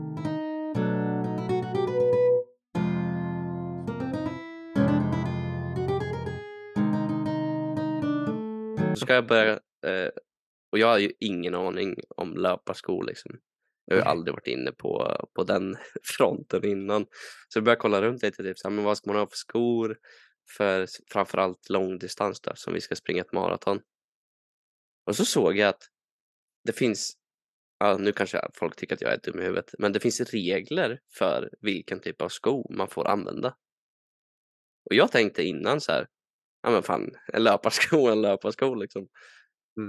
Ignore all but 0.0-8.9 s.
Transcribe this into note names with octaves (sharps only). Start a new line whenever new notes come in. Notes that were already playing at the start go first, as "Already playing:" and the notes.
Already playing: C3 D#3 A3
E4
D#4
B2 F#3 A3 D4
D#4
E4
F#4
F#4
G4
B4
B4
B4
F2 C3 F3 G#3 F4
A#3
C4
D#4
E4
F2 C3 E3 G#3 C#4
D4
D#4
E4
F4
F#4
G4
G#4
A#4
G#4
C3 D#3 G#3 D#4
D#4
D#4
D#4
D#4
D4
A3
D#3 F#3 A3